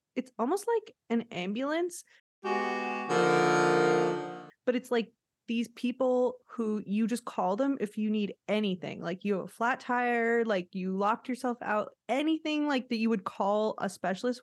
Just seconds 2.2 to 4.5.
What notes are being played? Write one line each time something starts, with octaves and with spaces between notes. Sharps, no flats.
G#3 B3 F#4 G4
D3 D#3 F3 A#3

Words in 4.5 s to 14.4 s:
but it's like these people who you just call them if you need anything like you have a flat tire like you locked yourself out anything like that you would call a specialist